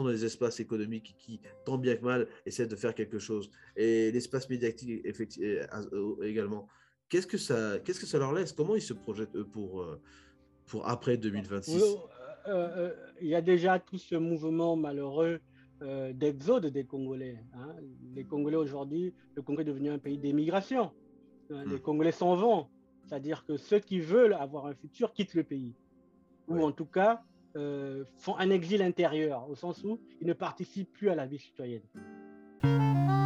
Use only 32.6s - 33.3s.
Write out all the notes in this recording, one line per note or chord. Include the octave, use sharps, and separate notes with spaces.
C#3 A#4
A4
F4
G4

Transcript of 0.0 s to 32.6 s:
dans les espaces économiques, qui tant bien que mal essaient de faire quelque chose, et l'espace médiatique euh, également. Qu'est-ce que ça, qu'est-ce que ça leur laisse? Comment ils se projettent pour euh, pour après 2026 euh, Il y a déjà tout ce mouvement malheureux d'exode des Congolais. Hein. Les Congolais aujourd'hui, le Congo est devenu un pays d'émigration. Hein. Les hmm. Congolais s'en vont. C'est-à-dire que ceux qui veulent avoir un futur quittent le pays ou en tout cas euh, font un exil intérieur, au sens où ils ne participent plus à la vie citoyenne.